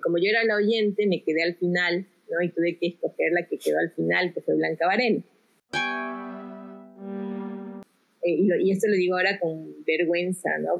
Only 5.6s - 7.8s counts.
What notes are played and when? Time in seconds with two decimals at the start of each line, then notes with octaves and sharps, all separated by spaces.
5.73 G3 B3 E5 G5 G#5 C#6
6.99 G3 A#3 B3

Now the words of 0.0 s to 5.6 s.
Y como yo era la oyente, me quedé al final, ¿no? Y tuve que escoger la que quedó al final, que fue Blanca Varela.